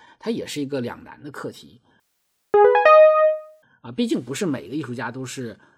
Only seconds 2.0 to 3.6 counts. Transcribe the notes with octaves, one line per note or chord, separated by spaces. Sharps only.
G#4
B4
G#5
D#5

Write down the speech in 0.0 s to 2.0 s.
它也是一个两难的课题